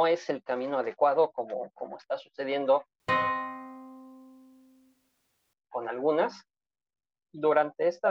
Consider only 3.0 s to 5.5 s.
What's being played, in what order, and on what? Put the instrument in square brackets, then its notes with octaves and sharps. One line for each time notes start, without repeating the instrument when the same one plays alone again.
[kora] C4 D#5 F#5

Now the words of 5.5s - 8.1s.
con algunas, durante esta